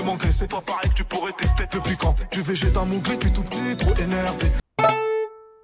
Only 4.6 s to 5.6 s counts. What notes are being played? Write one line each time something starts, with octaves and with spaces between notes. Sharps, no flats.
A4
E5
A4